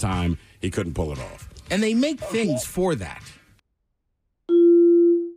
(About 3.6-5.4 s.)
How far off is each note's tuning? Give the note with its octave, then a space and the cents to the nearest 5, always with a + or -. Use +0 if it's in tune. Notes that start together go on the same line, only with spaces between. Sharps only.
F4 -30